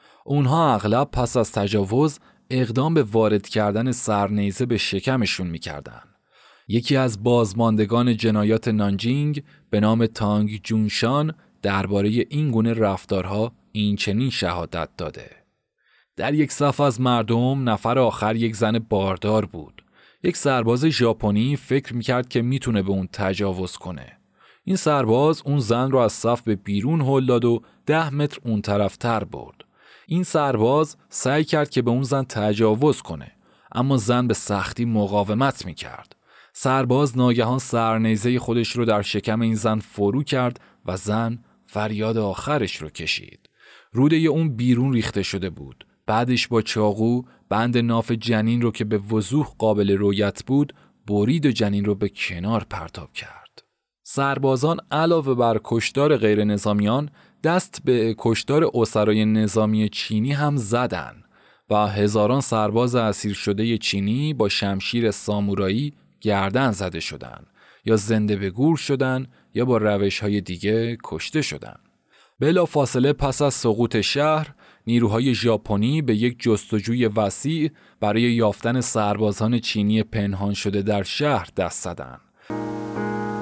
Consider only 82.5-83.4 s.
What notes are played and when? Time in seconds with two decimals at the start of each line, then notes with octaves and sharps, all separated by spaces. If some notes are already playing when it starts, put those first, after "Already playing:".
Already playing: A#2 G#3 D#4
82.96 A#2 G#3 D#4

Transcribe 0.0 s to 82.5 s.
اونها اغلب پس از تجاوز اقدام به وارد کردن سرنیزه به شکمشون می‌کردن. یکی از بازماندگان جنایات نانجینگ به نام تانگ جونشان درباره این گونه رفتارها این چنین شهادت داده. در یک صف از مردم نفر آخر یک زن باردار بود. یک سرباز ژاپنی فکر می‌کرد که می‌تونه به اون تجاوز کنه. این سرباز اون زن رو از صف به بیرون هل داد و ده متر اون طرفتر برد. این سرباز سعی کرد که به اون زن تجاوز کنه اما زن به سختی مقاومت می‌کرد. سرباز ناگهان سرنیزه خودش رو در شکم این زن فرو کرد و زن فریاد آخرش رو کشید. روده اون بیرون ریخته شده بود. بعدش با چاقو بند ناف جنین رو که به وضوح قابل رویت بود برید و جنین رو به کنار پرتاب کرد. سربازان علاوه بر کشتار غیر نظامیان دست به کشتار اسرای نظامی چینی هم زدن و هزاران سرباز اسیر شده چینی با شمشیر سامورایی گردن زده شدند یا زنده به گور شدن یا با روش های دیگه کشته شدند. بلا فاصله پس از سقوط شهر نیروهای ژاپنی به یک جستجوی وسیع برای یافتن سربازان چینی پنهان شده در شهر دست زدند.